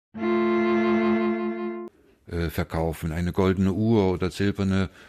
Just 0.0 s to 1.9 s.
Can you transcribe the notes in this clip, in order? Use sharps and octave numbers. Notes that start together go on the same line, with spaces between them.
A3 F4